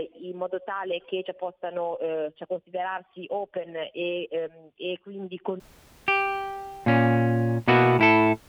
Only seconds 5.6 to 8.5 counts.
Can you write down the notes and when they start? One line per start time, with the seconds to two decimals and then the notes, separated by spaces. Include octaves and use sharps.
6.08 G4
6.86 A#2 C#4
7.68 B2 A#3 B3 E4 F#4
7.99 A2 E4 A4